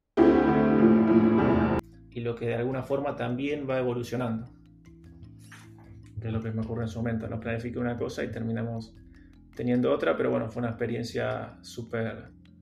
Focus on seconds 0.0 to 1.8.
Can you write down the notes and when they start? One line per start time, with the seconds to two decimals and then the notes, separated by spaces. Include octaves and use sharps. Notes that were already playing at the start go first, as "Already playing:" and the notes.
0.17 D2 D3 A3 C4 E4 G4
0.47 D2 D3 A3 C4
0.78 A#1 A2 F3
1.07 A#1 A2 F3 E4
1.38 F1 E2 C3 G3